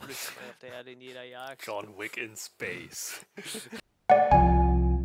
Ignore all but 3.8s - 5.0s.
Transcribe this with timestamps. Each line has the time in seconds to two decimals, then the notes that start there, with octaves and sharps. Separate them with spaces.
4.10 D5 F#5
4.31 C2 F3 G#5